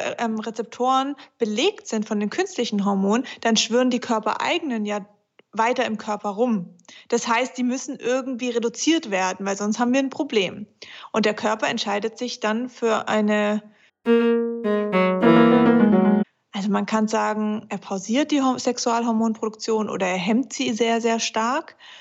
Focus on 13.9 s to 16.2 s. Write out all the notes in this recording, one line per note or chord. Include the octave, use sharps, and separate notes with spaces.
A#3
G#3
F#3
E3 A#3
A#3
B3
A#3
G#3
F#3
G#3